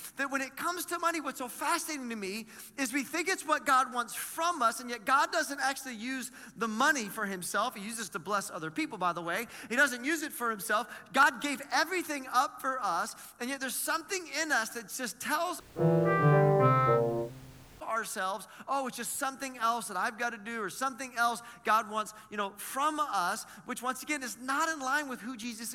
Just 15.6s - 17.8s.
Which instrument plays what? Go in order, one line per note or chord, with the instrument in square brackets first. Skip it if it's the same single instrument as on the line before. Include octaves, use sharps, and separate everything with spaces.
[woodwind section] A#2 [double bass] E3
[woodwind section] G4
[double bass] D3
[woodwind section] G3
[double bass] C3 [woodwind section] C4
[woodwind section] A#2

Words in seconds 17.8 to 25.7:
ourselves, oh, it's just something else that I've got to do, or something else God wants, you know, from us, which once again is not in line with who Jesus